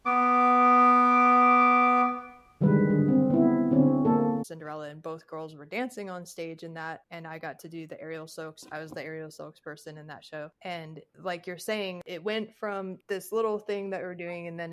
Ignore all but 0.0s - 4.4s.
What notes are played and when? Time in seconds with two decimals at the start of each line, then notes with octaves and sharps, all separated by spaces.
0.05 B3 D6
2.61 D3 D#3 G3 G#3 B4
2.90 D3 G#4
3.08 C4
3.30 B3 E4
3.71 D3 C4 C#4
4.05 A#3 A4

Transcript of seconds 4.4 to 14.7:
Cinderella, and both girls were dancing on stage in that. And I got to do the aerial silks. I was the aerial silks person in that show. And like you're saying, it went from this little thing that we're doing, and then